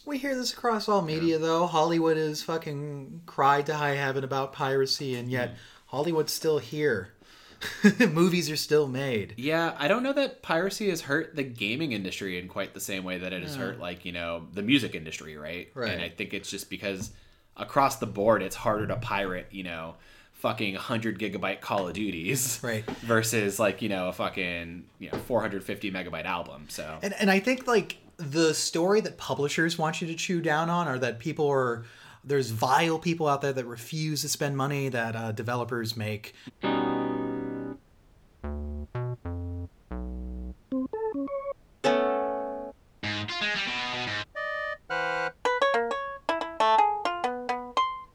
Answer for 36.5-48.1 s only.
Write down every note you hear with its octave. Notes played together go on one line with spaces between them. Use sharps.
B2 G3 B3 C#4 D#4
D2
B2
F2
B1
C4
A4
C#4
C#5
A3 B3 C#4 A4
G#2
F4
G#3
G3
B2
B2
G#2
D5 D#5
E3 B4 C5 F#5 F6 F#6
B4
C#5
A#3
C#5
E4
E4
A3
G#4
F4
B3
B3
C6